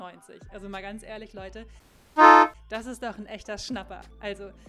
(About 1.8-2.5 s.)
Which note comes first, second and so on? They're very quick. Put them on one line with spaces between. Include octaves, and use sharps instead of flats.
D#4 F4 A4